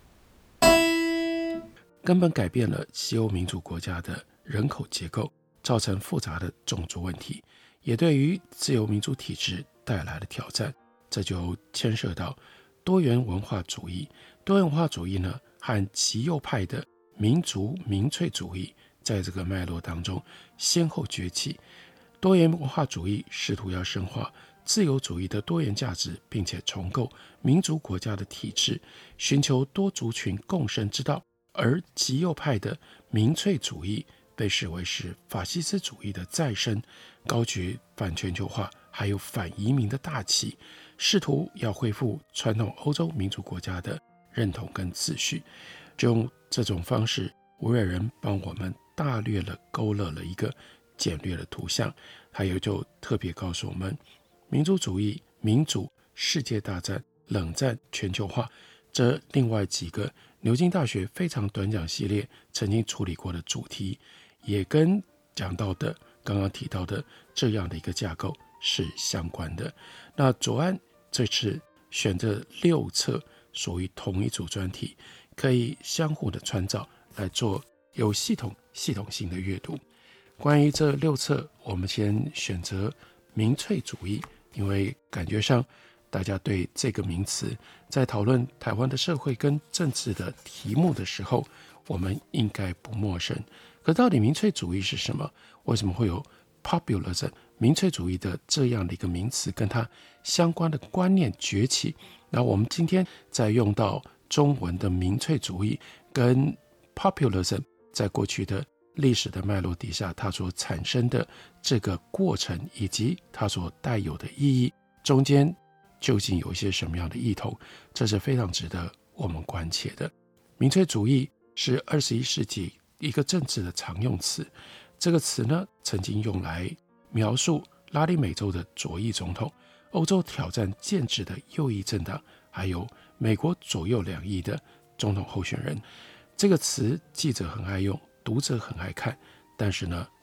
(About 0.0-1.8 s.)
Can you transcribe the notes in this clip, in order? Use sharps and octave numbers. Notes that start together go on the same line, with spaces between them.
E4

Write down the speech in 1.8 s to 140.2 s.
根本改变了西欧民主国家的人口结构，造成复杂的种族问题，也对于自由民主体制带来了挑战。这就牵涉到。多元文化主义，多元文化主义呢，和极右派的民族民粹主义在这个脉络当中先后崛起。多元文化主义试图要深化自由主义的多元价值，并且重构民族国家的体制，寻求多族群共生之道；而极右派的民粹主义被视为是法西斯主义的再生，高举反全球化。还有反移民的大旗，试图要恢复传统欧洲民主国家的认同跟秩序，就用这种方式，吴叡人帮我们大略了勾勒了一个简略的图像，还有就特别告诉我们，民族主义、民主世界大战、冷战、全球化这另外几个牛津大学非常短讲系列曾经处理过的主题，也跟讲到的刚刚提到的这样的一个架构是相关的。那左岸这次选择六册属于同一组专题，可以相互的参照来做有系统、系统性的阅读。关于这六册，我们先选择民粹主义，因为感觉上大家对这个名词在讨论台湾的社会跟政治的题目的时候，我们应该不陌生。可到底民粹主义是什么？为什么会有 populism 民粹主义的这样的一个名词，跟它 相关的观念崛起？那我们今天再用到中文的民粹主义跟 populism 在过去的。历史的脉络底下，它所产生的这个过程，以及它所带有的意义，中间究竟有一些什么样的异同？这是非常值得我们关切的。民粹主义是二十一世纪一个政治的常用词，这个词呢，曾经用来描述拉丁美洲的左翼总统、欧洲挑战建制的右翼政党，还有美国左右两翼的总统候选人。这个词记者很爱用。读者很爱看，但是呢，